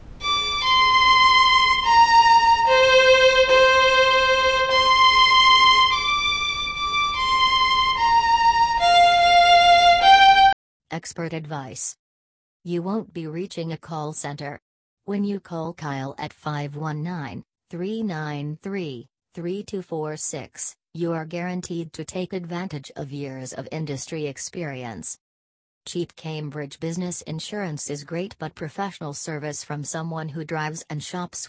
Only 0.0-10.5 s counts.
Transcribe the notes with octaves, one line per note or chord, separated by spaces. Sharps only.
D6
C6
A#5
C5
C5
C6
D6
D6
C6
A#5
F5
F5
G5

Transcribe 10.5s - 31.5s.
Expert advice. You won't be reaching a call center. When you call Kyle at 519 393 3246, you are guaranteed to take advantage of years of industry experience. Cheap Cambridge business insurance is great, but professional service from someone who drives and shops